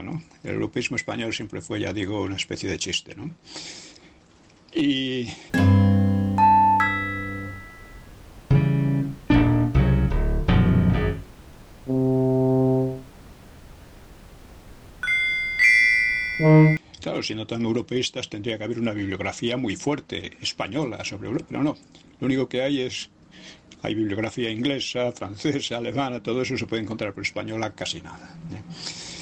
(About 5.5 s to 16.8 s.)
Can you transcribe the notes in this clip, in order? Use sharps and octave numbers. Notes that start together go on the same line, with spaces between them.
G2 C4 G#6
A5
E6 G#6 B6
C#3 E3 G3
D#1 A#1 A#2 D4
C2 C#3 F#3
D1
D#1 F#2 B2 F3
G#1 F#2
C3
F#6 C7
B6 C7 D7
D#3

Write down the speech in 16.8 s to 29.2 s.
claro, siendo tan europeístas tendría que haber una bibliografía muy fuerte española sobre Europa, pero no. Lo único que hay es hay bibliografía inglesa, francesa, alemana, todo eso se puede encontrar, por española casi nada. ¿eh?